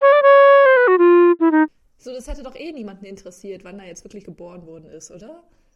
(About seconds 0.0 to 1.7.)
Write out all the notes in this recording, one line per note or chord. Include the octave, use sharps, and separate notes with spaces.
C#5
D5
C#5
C5
B4
F#4
F4
E4
D#4